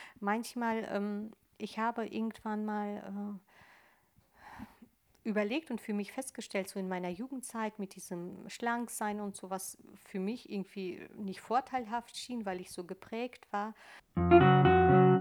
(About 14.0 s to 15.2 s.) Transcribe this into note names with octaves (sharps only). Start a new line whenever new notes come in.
F2
F4
C#3 F#3 F#4
F2 F#4
C#3 F#3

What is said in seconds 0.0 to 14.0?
manchmal, ähm, ich habe irgendwann mal äh, überlegt und für mich festgestellt, so in meiner Jugendzeit mit diesem Schlanksein und so, was für mich irgendwie nicht vorteilhaft schien, weil ich so geprägt war